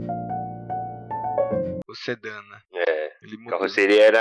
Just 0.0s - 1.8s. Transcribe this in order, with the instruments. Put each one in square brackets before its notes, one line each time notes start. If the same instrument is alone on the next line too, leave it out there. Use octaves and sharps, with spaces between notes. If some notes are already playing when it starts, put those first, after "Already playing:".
Already playing: [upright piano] A#1 A#2 F3
F5
F#5
F#5
A5
F#5
C#5
F#1 F2 D#3 C5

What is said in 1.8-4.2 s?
o sedã, né? É, Ele a carroceria era